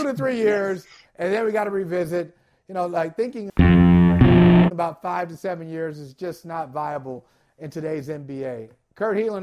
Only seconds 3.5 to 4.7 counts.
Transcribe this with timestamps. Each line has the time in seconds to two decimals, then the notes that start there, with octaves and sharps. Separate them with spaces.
3.59 F2
4.21 B2 F3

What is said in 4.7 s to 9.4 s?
about five to seven years is just not viable in today's NBA. Kurt Helin,